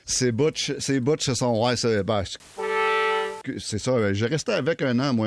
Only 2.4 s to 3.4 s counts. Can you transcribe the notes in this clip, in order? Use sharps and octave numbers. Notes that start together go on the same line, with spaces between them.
G3 A4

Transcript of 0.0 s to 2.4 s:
c'est Butch, c'est Butch, c'est son, ouais, c'est, ben,